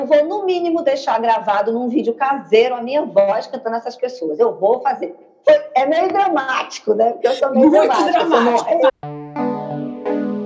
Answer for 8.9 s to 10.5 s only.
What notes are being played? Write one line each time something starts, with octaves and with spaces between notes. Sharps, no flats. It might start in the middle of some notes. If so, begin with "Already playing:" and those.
D3
G#3 B3 D4
D3
G#3 B3 D4